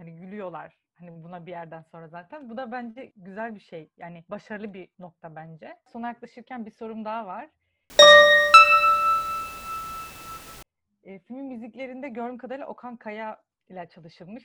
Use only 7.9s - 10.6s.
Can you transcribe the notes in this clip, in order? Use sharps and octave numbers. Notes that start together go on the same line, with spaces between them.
D5 D6 A#6
E6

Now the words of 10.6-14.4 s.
E, filmin müziklerinde gördüğüm kadarıyla Okan Kaya ile çalışılmış.